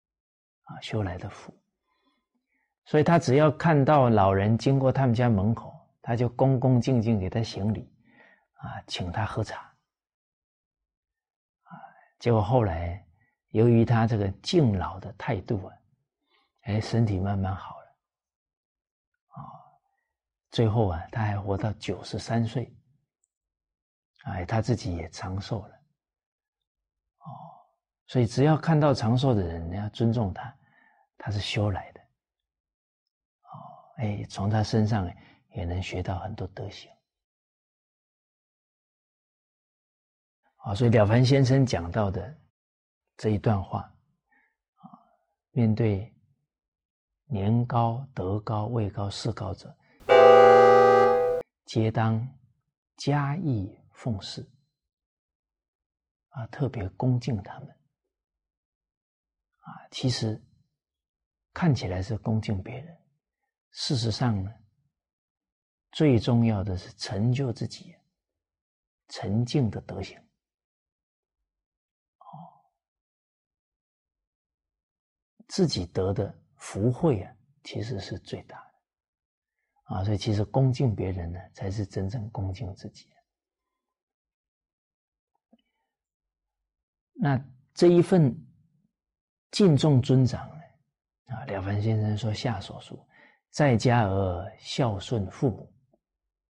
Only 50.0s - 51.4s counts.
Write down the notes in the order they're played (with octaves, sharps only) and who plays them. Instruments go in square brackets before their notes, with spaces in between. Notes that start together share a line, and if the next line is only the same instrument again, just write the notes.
[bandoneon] A#2 G4 G#4 [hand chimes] B4 C5 E5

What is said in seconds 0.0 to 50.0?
啊，修来的福，所以他只要看到老人经过他们家门口，他就恭恭敬敬给他行礼，啊，请他喝茶，啊，结果后来由于他这个敬老的态度啊，哎，身体慢慢好了，啊，最后啊，他还活到九十三岁。哎，他自己也长寿了，哦，所以只要看到长寿的人，你要尊重他，他是修来的，哦，哎，从他身上也能学到很多德行，啊，所以了凡先生讲到的这一段话，啊，面对年高、德高、位高、势高者，